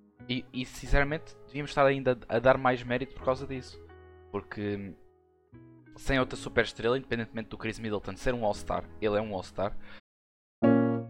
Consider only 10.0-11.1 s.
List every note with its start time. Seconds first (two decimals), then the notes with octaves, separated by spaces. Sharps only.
10.62 A#2 A#3 C#4